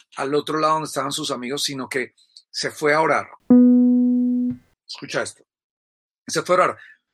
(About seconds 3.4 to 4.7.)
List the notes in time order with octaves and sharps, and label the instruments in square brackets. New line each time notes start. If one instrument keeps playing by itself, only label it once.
[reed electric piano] B3